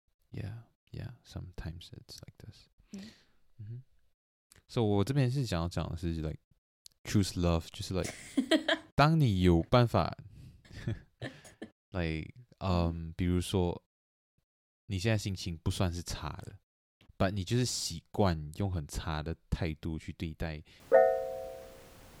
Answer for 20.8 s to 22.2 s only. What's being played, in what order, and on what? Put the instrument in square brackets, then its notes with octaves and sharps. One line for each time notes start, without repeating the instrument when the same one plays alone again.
[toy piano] A#4 C5 E5 F#5